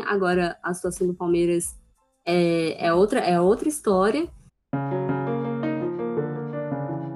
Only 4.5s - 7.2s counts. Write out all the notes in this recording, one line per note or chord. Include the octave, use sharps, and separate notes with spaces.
C#3
F#3
C#3
A#3
A#3
D#4
F3
A#3
D3
A#3
D4
C#3
E3